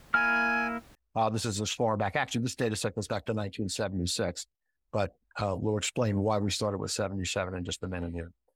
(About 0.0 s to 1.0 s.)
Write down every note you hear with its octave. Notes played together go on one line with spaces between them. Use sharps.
A#3 E4 G#5 F6